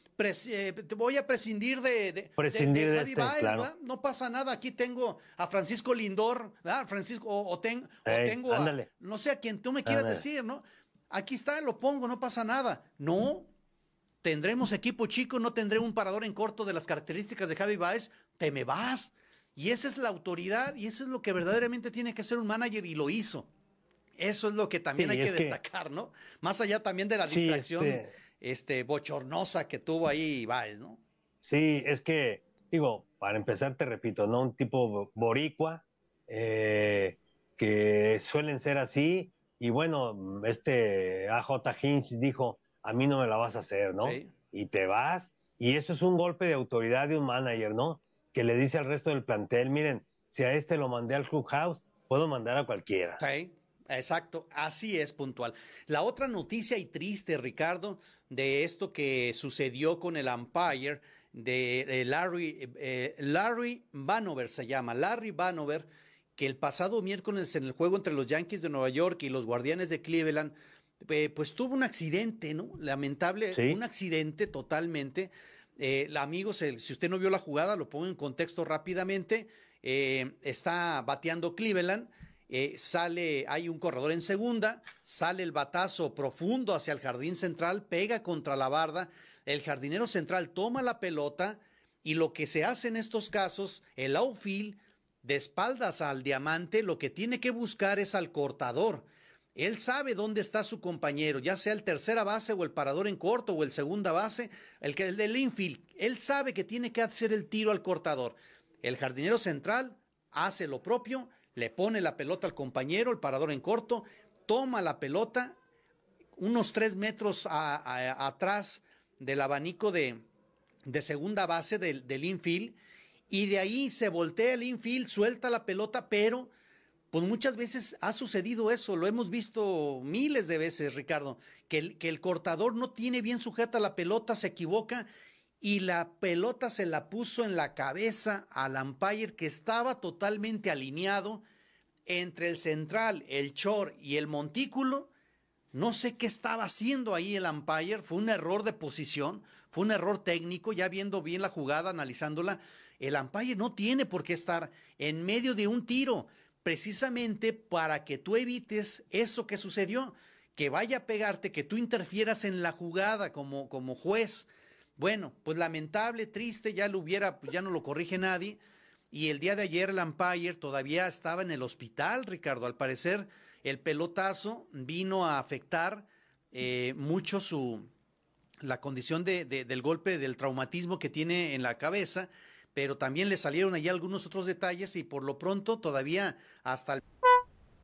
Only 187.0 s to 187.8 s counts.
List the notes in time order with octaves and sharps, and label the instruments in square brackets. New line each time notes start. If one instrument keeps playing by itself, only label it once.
[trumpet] B4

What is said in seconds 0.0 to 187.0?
eh, te voy a prescindir de, de, prescindir de, este, no pasa nada, aquí tengo a Francisco Lindor, ¿verdad? Francisco, o, tengo a, no sé, a quien tú me quieras decir, ¿no? Aquí está, lo pongo, no pasa nada. No, tendremos equipo chico, no tendré un parador en corto de las características de Javi Baez, te me vas. Y esa es la autoridad y eso es lo que verdaderamente tiene que hacer un manager y lo hizo. Eso es lo que también hay que destacar, ¿no? Más allá también de la distracción este, este, bochornosa que tuvo ahí Baez, ¿no? Sí, es que, digo, para empezar te repito, ¿no? Un tipo boricua, eh, que suelen ser así, y bueno, este AJ Hinch dijo, a mí no me la vas a hacer, ¿no? Y te vas, y eso es un golpe de autoridad de un manager, ¿no? que le dice al resto del plantel, miren, si a este lo mandé al clubhouse, puedo mandar a cualquiera. Sí, exacto, así es puntual. La otra noticia y triste, Ricardo, de esto que sucedió con el umpire de Larry, eh, Larry Vanover se llama, Larry Vanover, que el pasado miércoles en el juego entre los Yankees de Nueva York y los Guardianes de Cleveland, eh, pues tuvo un accidente, ¿no? Lamentable, un accidente totalmente eh, amigos, si usted no vio la jugada, lo pongo en contexto rápidamente. Eh, está bateando Cleveland. Eh, sale, hay un corredor en segunda, sale el batazo profundo hacia el jardín central, pega contra la barda, el jardinero central toma la pelota Y lo que se hace en estos casos, el outfield de espaldas al diamante, lo que tiene que buscar es al cortador. Él sabe dónde está su compañero, ya sea el tercera base o el parador en corto o el segunda base, el que el del infield. Él sabe que tiene que hacer el tiro al cortador. El jardinero central hace lo propio, le pone la pelota al compañero, el parador en corto, toma la pelota unos tres metros atrás del abanico de, de segunda base del, del infield y de ahí se voltea el infield, suelta la pelota, pero pues muchas veces ha sucedido eso, lo hemos visto miles de veces, Ricardo, que que el cortador no tiene bien sujeta la pelota, se equivoca y la pelota se la puso en la cabeza al umpire que estaba totalmente alineado entre el central, el chor y el montículo no sé qué estaba haciendo ahí el umpire, fue un error de posición, fue un error técnico, ya viendo bien la jugada, analizándola. El umpire no tiene por qué estar en medio de un tiro, precisamente para que tú evites eso que sucedió, que vaya a pegarte, que tú interfieras en la jugada como, como juez. Bueno, pues lamentable, triste, ya lo hubiera, pues ya no lo corrige nadie. Y el día de ayer el umpire todavía estaba en el hospital, Ricardo. Al parecer el pelotazo vino a afectar eh, mucho su la condición de, del golpe, del traumatismo que tiene en la cabeza, pero también le salieron allí algunos otros detalles y por lo pronto todavía hasta el